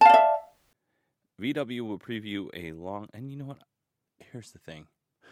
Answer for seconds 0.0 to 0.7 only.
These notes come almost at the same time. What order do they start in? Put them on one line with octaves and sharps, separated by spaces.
A5 F5 D5 E5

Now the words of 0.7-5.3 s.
VW will preview a long, and you know what? Here's the thing.